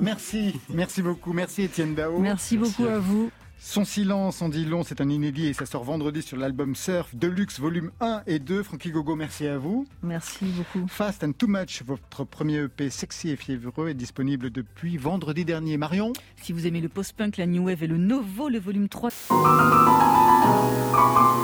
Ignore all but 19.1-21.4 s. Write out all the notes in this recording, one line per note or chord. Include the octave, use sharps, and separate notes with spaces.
G#2 D#3 F#3 B3 A#5 C6
D6 E6
D#6 F6
D6 E6
A5 B5
G#5 A#5
A5 B5
A5 B5
C2 B2 G#3 B3 D#4 G#5 A#5
D6
B5 C#6
C6 D6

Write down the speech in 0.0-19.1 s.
Merci, merci beaucoup, merci Étienne Dao. Merci beaucoup à vous. Son silence en dit long, c'est un inédit et ça sort vendredi sur l'album Surf Deluxe volume 1 et 2. Frankie Gogo, merci à vous. Merci beaucoup. Fast and Too Much, votre premier EP sexy et fiévreux est disponible depuis vendredi dernier. Marion Si vous aimez le post-punk, la new wave et le novo, le volume 3